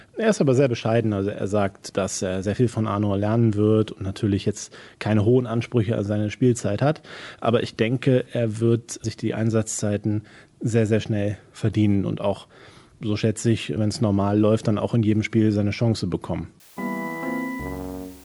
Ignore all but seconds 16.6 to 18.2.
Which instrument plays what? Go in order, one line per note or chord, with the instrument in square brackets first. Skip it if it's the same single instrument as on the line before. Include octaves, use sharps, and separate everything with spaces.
[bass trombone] E3 [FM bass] G3 [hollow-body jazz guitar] A#3 B3 [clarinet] B5
[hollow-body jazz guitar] A#3 F4 E5 [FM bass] C4
[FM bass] C#2 [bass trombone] F#2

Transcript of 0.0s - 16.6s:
Er ist aber sehr bescheiden. Also er sagt, dass er sehr viel von Arno lernen wird und natürlich jetzt keine hohen Ansprüche an seine Spielzeit hat. Aber ich denke, er wird sich die Einsatzzeiten sehr, sehr schnell verdienen und auch so schätze ich, wenn es normal läuft, dann auch in jedem Spiel seine Chance bekommen.